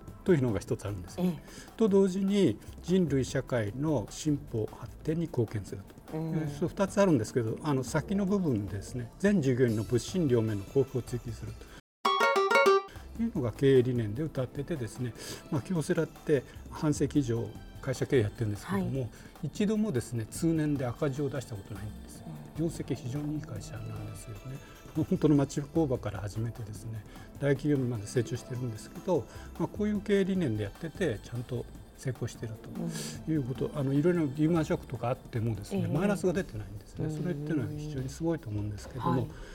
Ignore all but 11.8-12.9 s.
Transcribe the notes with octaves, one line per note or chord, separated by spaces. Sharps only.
G4 C#6
A#4 C#5
G4
A#4 C#5
G4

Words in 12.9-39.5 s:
というのが経営理念で歌っててですね、まあ、京セラって半世紀以上会社経営やってるんですけども、はい、一度もですね通年で赤字を出したことないんです。業績非常にいい会社なんですよね。本当の町工場から始めてですね大企業にまで成長してるんですけど、まあ、こういう経営理念でやっててちゃんと成功しているということ、うん、あのいろいろリーマンショックとかあってもですね、えー、マイナスが出てないんですね、それっていうのは非常にすごいと思うんですけども、はい。